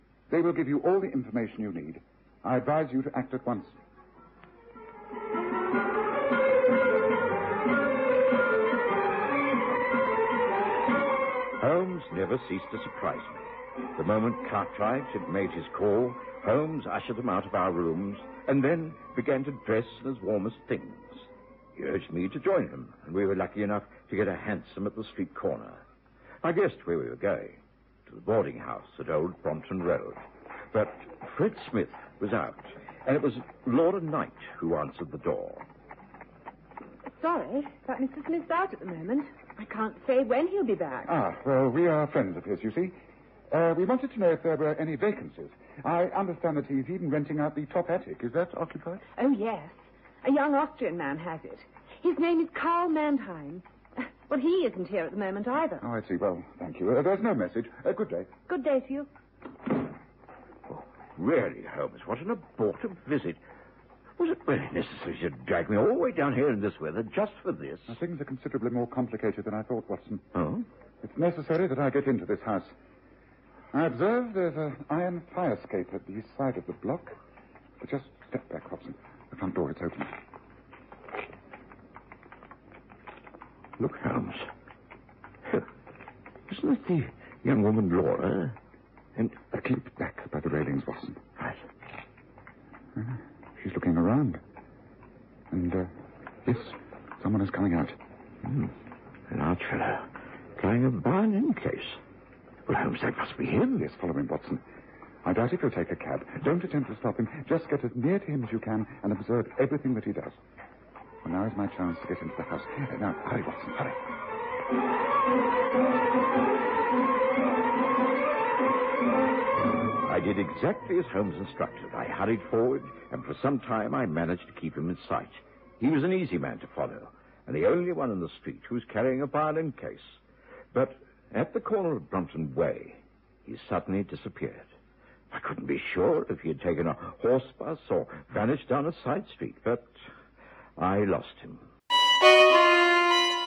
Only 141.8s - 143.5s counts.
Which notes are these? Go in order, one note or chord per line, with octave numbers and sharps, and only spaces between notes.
B5
F#4 D#5
F4
B5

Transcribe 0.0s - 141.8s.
They will give you all the information you need. I advise you to act at once. Holmes never ceased to surprise me. The moment Cartwright had made his call, Holmes ushered him out of our rooms and then began to dress in his warmest things. He urged me to join him, and we were lucky enough to get a hansom at the street corner. I guessed where we were going, to the boarding house at Old Brompton Road. But Fred Smith was out, and it was Laura Knight who answered the door. Sorry, but Mr. Smith's out at the moment. I can't say when he'll be back. Ah, well, we are friends of his, you see. Uh, we wanted to know if there were any vacancies. I understand that he's even renting out the top attic. Is that occupied? Oh, yes. A young Austrian man has it. His name is Karl Mannheim. Well, he isn't here at the moment either. Oh, I see. Well, thank you. Uh, there's no message. Uh, good day. Good day to you. Oh, Really, Holmes, what an abortive visit. Was it really necessary to drag me all the way down here in this weather just for this? Now, things are considerably more complicated than I thought, Watson. Oh? It's necessary that I get into this house. I observe there's an iron fire escape at the east side of the block. But just step back, Watson. The front door, it's open. Look, Holmes. Isn't that the young woman Laura? And a keep back by the railings, Watson. Right. Uh, she's looking around. And, uh, yes, someone is coming out. Hmm. An large fellow. Carrying a barn in case. Well, Holmes, that must be him. Yes, follow him, Watson. I doubt if you'll take a cab. Don't attempt to stop him. Just get as near to him as you can and observe everything that he does. Well, now is my chance to get into the house. Uh, now, hurry, Watson, hurry. I did exactly as Holmes instructed. I hurried forward, and for some time I managed to keep him in sight. He was an easy man to follow, and the only one in the street who was carrying a violin case. But at the corner of Brompton Way, he suddenly disappeared. I couldn't be sure if he had taken a horse bus or vanished down a side street, but I lost him.